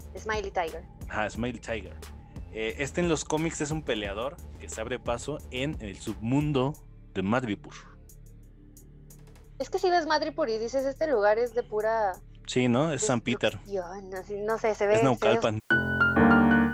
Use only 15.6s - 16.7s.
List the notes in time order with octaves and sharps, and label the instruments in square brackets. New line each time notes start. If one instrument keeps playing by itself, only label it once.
[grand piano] F1 F#6
F6
D#2 D3 G3 A#3
F6
F#6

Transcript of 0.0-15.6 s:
Smiley Tiger. Ajá, Smile Tiger. Eh, este en los cómics es un peleador que se abre paso en el submundo de Madripoor. Es que si ves Madripoor y dices este lugar es de pura. Sí, ¿no? Es San Peter. así, no sé, se ve, Es se ve Naucalpan.